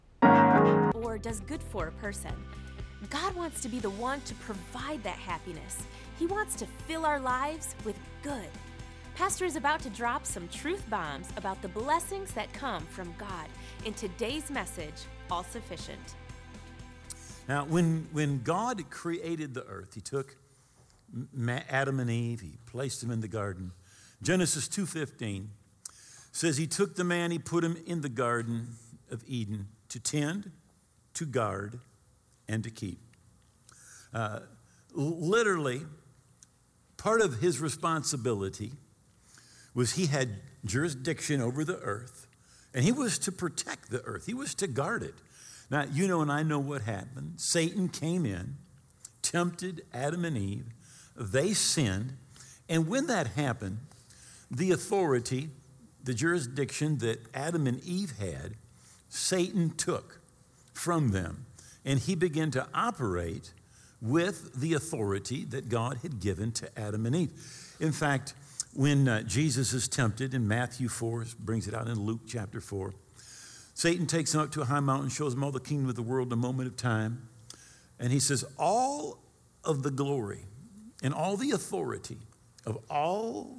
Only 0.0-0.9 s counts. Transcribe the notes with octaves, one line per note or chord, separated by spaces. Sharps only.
G#2 D#3 A#3 C#4 A#5
A#5
F#2 D#3 G#3